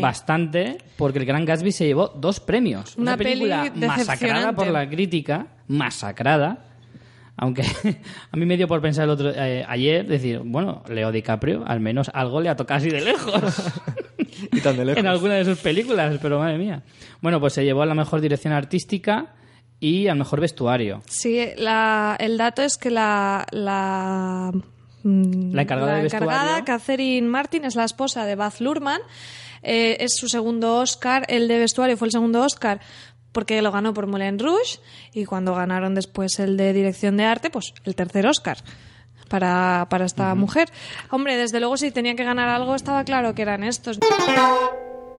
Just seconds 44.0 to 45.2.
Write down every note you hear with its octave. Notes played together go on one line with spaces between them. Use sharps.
A4
G4
F4
C4
B3